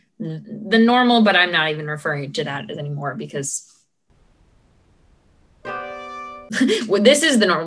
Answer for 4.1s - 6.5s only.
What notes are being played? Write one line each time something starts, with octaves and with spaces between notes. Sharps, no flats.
B3 G4 C5 D5